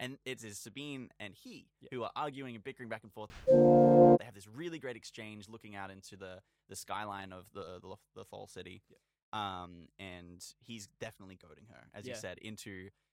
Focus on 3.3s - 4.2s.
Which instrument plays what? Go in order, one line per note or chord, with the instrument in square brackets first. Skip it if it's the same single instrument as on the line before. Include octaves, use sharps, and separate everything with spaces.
[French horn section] D3 F3 A#3 F4 [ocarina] C5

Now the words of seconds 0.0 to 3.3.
And it is Sabine and he Yeah. who are arguing and bickering back and forth.